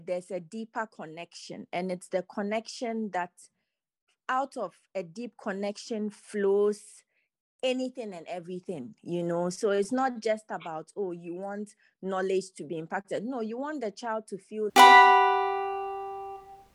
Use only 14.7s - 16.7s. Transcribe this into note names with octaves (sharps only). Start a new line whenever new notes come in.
G4 F#5 B5